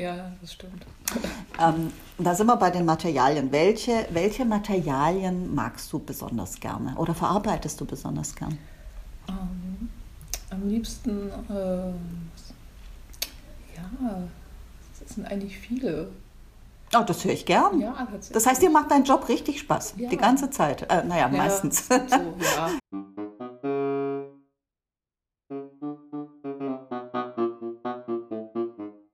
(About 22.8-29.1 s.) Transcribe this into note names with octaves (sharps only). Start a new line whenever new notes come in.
G2
G#2
B2
C#3
C#3
D3
D3
C#3
C#3
C3
B2
B2
A#2
A#2
B2
A#2
A2
A#2
G#2